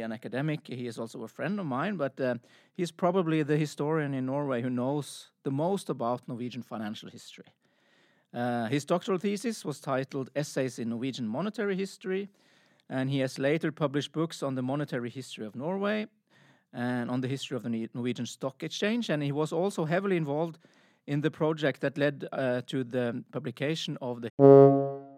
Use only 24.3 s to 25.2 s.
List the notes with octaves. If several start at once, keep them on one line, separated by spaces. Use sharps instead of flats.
C#3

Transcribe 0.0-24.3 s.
an academic, he is also a friend of mine, but uh, he's probably the historian in Norway who knows the most about Norwegian financial history. Uh, his doctoral thesis was titled Essays in Norwegian Monetary History, and he has later published books on the monetary history of Norway and on the history of the Norwegian Stock Exchange, and he was also heavily involved in the project that led uh, to the publication of the